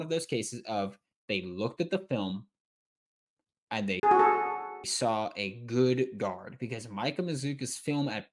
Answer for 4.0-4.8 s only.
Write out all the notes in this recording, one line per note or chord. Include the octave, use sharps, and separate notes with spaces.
G#4
F#4
A4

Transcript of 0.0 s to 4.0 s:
of those cases of they looked at the film and they